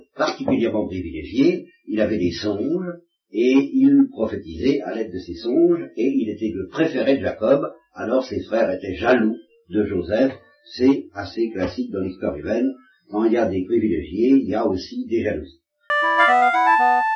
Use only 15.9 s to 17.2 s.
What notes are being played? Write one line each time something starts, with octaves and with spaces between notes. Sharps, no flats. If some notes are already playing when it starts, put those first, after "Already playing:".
Already playing: D5
E4
F5
B3 E5
F5
E4 F#5
A5
B3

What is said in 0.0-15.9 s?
particulièrement privilégié, il avait des songes, et il prophétisait à l'aide de ses songes, et il était le préféré de Jacob, alors ses frères étaient jaloux de Joseph, c'est assez classique dans l'histoire humaine, quand il y a des privilégiés, il y a aussi des jalousies.